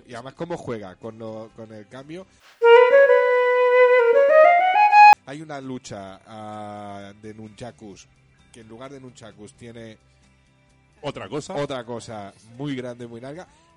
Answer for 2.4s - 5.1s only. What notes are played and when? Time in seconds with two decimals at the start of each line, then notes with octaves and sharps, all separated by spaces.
2.62 A#4
2.76 B4
2.92 C#5
3.08 B4
3.99 A#4
4.14 C#5
4.30 D#5
4.45 F5
4.60 F#5
4.75 G#5
4.91 G#5